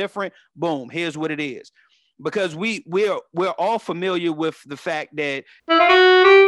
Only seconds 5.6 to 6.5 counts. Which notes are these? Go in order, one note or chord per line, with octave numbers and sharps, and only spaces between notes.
E4
F4
F#4
G4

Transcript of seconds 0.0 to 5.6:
different boom here's what it is because we we're we're all familiar with the fact that